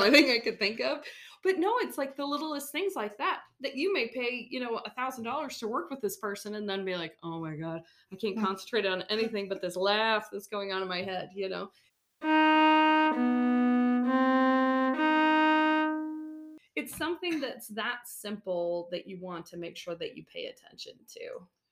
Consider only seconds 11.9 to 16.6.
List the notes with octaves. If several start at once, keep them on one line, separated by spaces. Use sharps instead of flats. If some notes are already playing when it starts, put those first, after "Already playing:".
D#4
B3
C4
D#4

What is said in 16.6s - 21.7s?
it's something that's that simple that you want to make sure that you pay attention to.